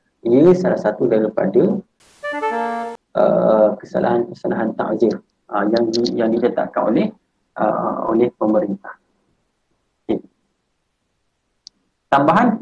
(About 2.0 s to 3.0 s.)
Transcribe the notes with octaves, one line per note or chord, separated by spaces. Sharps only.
D5
D4
A4
A#3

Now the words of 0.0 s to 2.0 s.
ia salah satu daripada